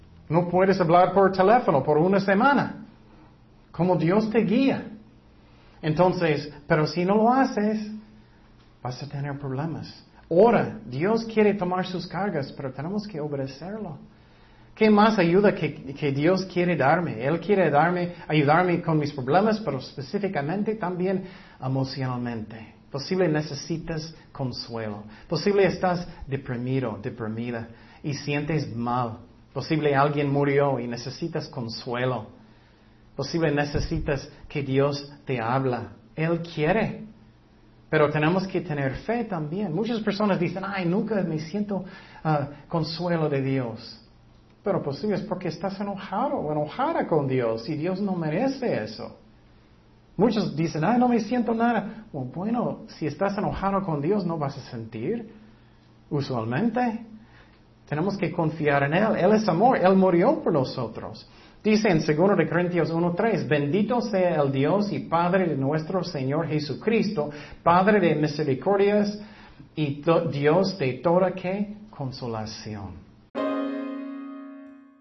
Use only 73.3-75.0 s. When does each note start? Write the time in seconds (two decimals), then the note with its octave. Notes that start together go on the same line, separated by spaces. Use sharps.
73.35 B3 C#4 G#4 C5 D#5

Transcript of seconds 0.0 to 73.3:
No puedes hablar por teléfono por una semana. Como Dios te guía. Entonces, pero si no lo haces, vas a tener problemas. Ahora, Dios quiere tomar sus cargas, pero tenemos que obedecerlo. ¿Qué más ayuda que, que, Dios quiere darme? Él quiere darme, ayudarme con mis problemas, pero específicamente también emocionalmente. Posible necesitas consuelo. Posible estás deprimido, deprimida y sientes mal. Posible alguien murió y necesitas consuelo. Posible necesitas que Dios te habla. Él quiere. Pero tenemos que tener fe también. Muchas personas dicen, ay, nunca me siento ah, consuelo de Dios. Pero posible es porque estás enojado o enojada con Dios y Dios no merece eso. Muchos dicen, ay, no me siento nada. Bueno, si estás enojado con Dios no vas a sentir. Usualmente. Tenemos que confiar en Él. Él es amor. Él murió por nosotros. Dice en 2 de Corintios 1.3, bendito sea el Dios y Padre de nuestro Señor Jesucristo, Padre de misericordias y Dios de toda que consolación